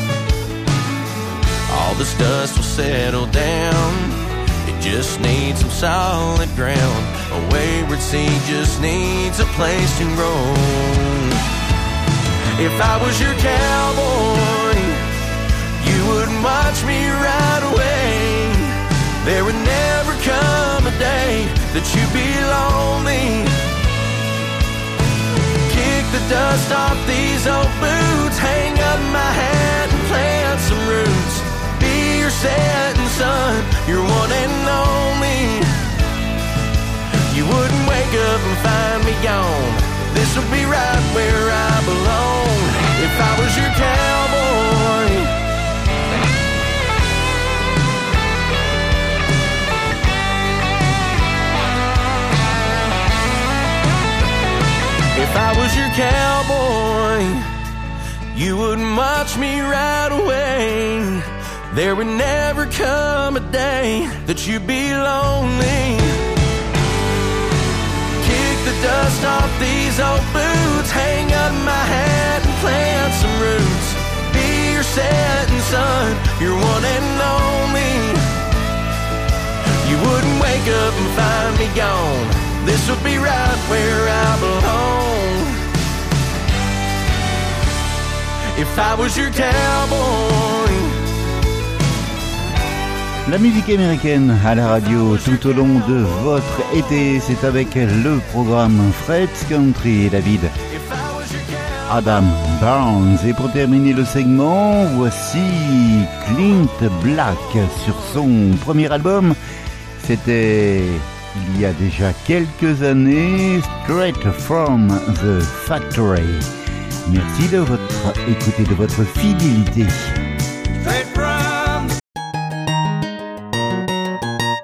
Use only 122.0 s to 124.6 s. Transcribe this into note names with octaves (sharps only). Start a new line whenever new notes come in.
D#3 G#5
D#3 G#5
D#4 G#5
D#3 A#5
G#3
D#4
G#3
G#2
A#2 A#5
F#3
F#3 A#5
A#2
A#2 G#5
A#2 A#5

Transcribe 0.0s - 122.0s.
All this dust will settle down. It just needs some solid ground. A wayward seed just needs a place to grow. If I was your cowboy, you would watch me right away. There would never come a day that you'd be lonely. Kick the dust off these old boots, hang up my hat and plant some roots. Be your setting sun, your one and only. You wouldn't wake up and find me gone. This would be right where I belong if I was your cowboy. If I was your cowboy, you wouldn't watch me right away. There would never come a day that you'd be lonely. Dust off these old boots, hang up my hat and plant some roots. Be your setting sun, your one and only. You wouldn't wake up and find me gone. This would be right where I belong. If I was your cowboy. La musique américaine à la radio tout au long de votre été, c'est avec le programme Fred's Country, cowboy. Adam Barnes. Et pour terminer le segment, voici Clint Black sur son premier album. C'était il y a déjà quelques années, Straight from the Factory. Merci de votre écoute et de votre fidélité.